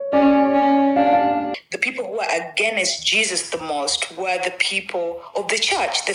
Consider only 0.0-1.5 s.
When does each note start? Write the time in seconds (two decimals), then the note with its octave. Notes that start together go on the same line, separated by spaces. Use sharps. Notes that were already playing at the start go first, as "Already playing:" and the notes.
Already playing: C#5
0.13 C#4 D5
0.54 C#4
0.96 D4 F5
1.13 F5